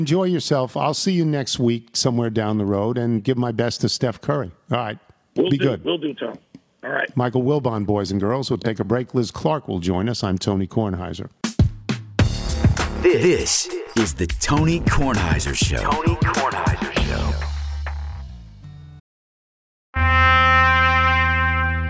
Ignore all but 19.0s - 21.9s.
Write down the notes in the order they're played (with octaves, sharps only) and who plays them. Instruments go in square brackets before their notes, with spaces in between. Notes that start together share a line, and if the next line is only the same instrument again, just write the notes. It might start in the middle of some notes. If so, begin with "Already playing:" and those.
[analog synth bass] E2 [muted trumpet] C4